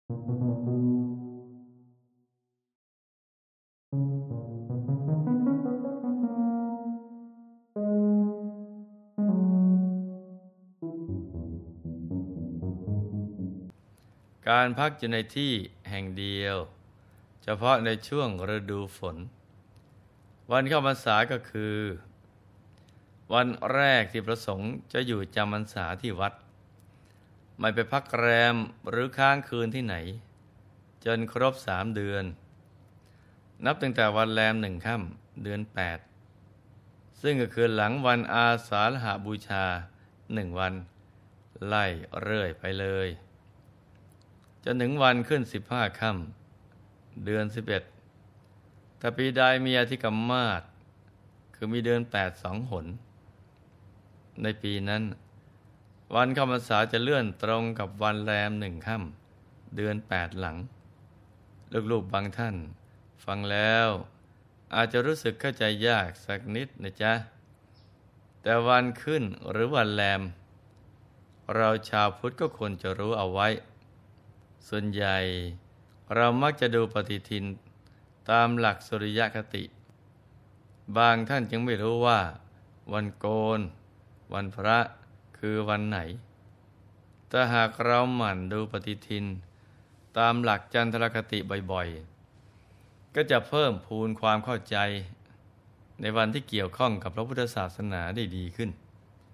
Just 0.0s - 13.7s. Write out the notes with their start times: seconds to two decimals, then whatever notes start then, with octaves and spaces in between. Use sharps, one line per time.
0.10 A#2
0.28 B2
0.41 B2
0.48 A#2
0.67 B2
3.92 C#3
4.31 A#2
4.69 B2
4.88 C#3
5.08 D#3
5.27 B3
5.46 C#4
5.65 B3
5.84 C#4
6.03 B3
6.23 A#3
7.76 G#3
9.18 G#3
9.29 F#3
10.82 E3
11.08 F#2
11.34 E2
11.85 E2
12.11 F#2
12.36 E2
12.62 F#2
12.87 G#2
13.12 G#2
13.38 F#2